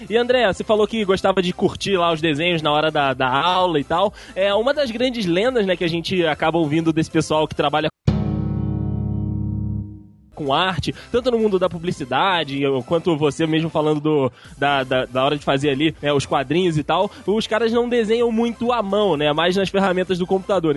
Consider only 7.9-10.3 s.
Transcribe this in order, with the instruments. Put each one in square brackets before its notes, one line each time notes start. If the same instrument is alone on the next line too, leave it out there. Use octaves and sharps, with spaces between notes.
[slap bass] C#2 G#2 D#3 F#3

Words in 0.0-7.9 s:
E André, você falou que gostava de curtir lá os desenhos na hora da, da aula e tal. É uma das grandes lendas, né, que a gente acaba ouvindo desse pessoal que trabalha